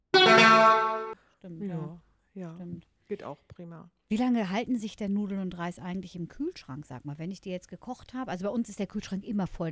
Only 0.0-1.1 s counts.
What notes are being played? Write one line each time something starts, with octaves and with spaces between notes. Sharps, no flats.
F#4
A3
A3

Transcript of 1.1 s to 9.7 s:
Stimmt, ja. Ja, ja. Stimmt. Geht auch prima. Wie lange halten sich denn Nudeln und Reis eigentlich im Kühlschrank, sag mal, wenn ich die jetzt gekocht habe? Also bei uns ist der Kühlschrank immer voll.